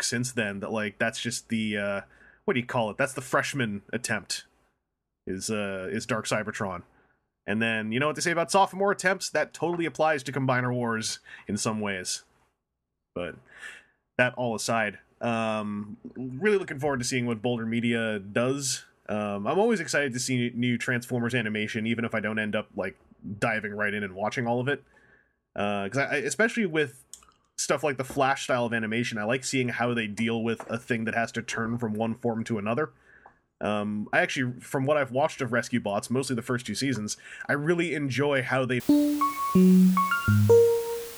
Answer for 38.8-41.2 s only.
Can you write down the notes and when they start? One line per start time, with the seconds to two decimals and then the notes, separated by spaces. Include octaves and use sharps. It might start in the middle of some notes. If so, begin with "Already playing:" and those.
38.89 D4
39.21 C#6
39.55 F#3
39.97 C#6
40.11 F6
40.28 G#2
40.50 A#4